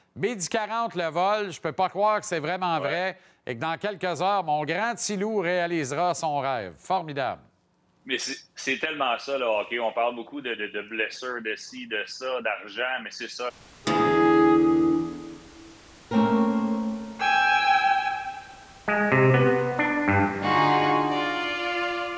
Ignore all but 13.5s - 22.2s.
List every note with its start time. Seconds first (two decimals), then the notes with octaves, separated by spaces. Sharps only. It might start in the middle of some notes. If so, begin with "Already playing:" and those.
13.87 E2 D3 G#4
16.11 A3 A#3 C4 C#4 A#4
17.19 G5 G#5 E6
18.88 G#3
19.12 C3
19.34 B3
19.79 D4
20.08 G2
20.41 D3 D4 D#4 F4 F#4 G#4
21.10 F4 D5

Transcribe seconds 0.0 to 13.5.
Midi 40, le vol. Je peux pas croire que c'est vraiment vrai et que dans quelques heures, mon grand Tilou réalisera son rêve. Formidable. Mais c'est tellement ça, le hockey. On parle beaucoup de, de, de blessures, de ci, de ça, d'argent, mais c'est ça,